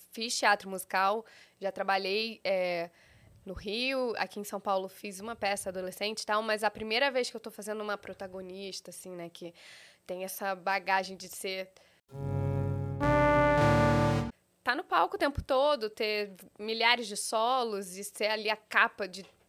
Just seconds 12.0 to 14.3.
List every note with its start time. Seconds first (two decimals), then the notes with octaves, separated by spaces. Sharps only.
12.13 G1 C#3
13.02 A1 C3 D4
13.57 C2 A2 D3 A#3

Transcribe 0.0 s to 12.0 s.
fiz teatro musical, já trabalhei é, no Rio, aqui em São Paulo fiz uma peça adolescente e tal, mas a primeira vez que eu tô fazendo uma protagonista, assim, né, que tem essa bagagem de ser...